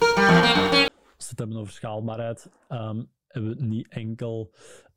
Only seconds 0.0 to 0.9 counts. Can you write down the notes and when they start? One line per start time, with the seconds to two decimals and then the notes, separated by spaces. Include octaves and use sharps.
0.02 A#4
0.17 G3
0.29 E2
0.43 A#3
0.55 F#2
0.72 C#4